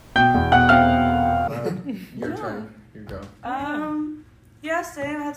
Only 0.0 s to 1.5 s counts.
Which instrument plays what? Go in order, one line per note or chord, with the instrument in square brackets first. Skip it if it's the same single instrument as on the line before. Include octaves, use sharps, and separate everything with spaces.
[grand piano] B2 G5 G6
E2
B2 F#5 F#6
C4 F5 F6